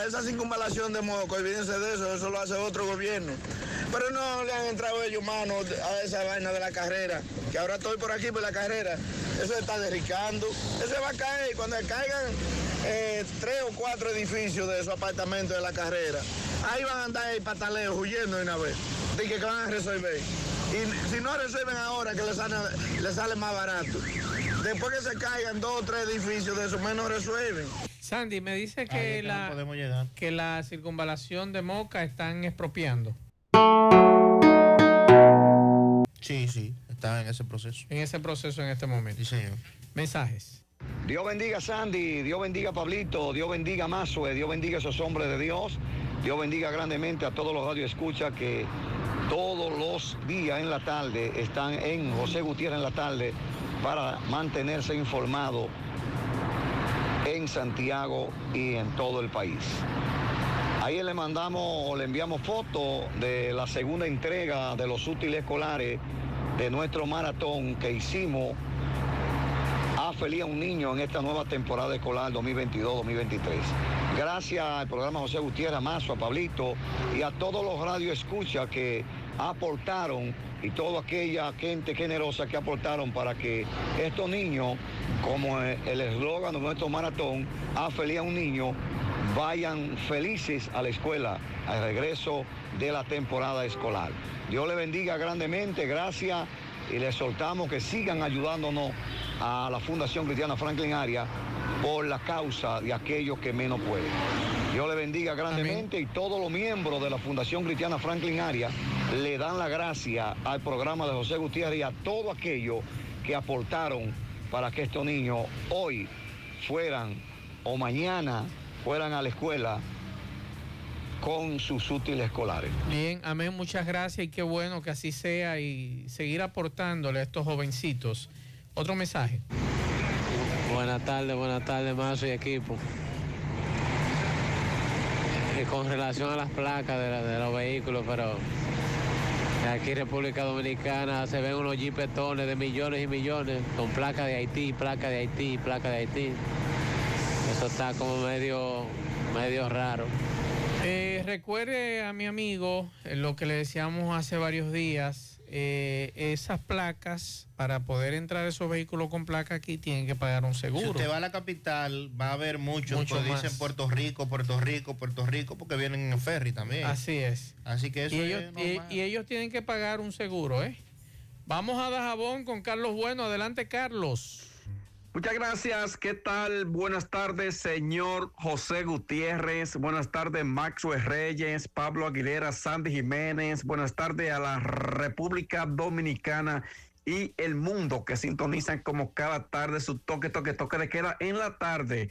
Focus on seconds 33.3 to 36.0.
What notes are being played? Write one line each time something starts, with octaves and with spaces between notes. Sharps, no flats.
A3
F#3
D#4
D#4
B2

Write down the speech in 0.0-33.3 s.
Esa circunvalación de moco, olvídense de eso, eso lo hace otro gobierno. Pero no le han entrado ellos manos a esa vaina de la carrera, que ahora estoy por aquí por la carrera. Eso está derricando. Eso va a caer. Cuando caigan eh, tres o cuatro edificios de esos apartamentos de la carrera, ahí van a andar el pataleo huyendo de una vez. De que, que van a resolver. Y si no resuelven ahora, que les sale, les sale más barato. Después que se caigan dos o tres edificios de esos, menos resuelven. Sandy, me dice que, es que no la, que la circunvalación de Moca están expropiando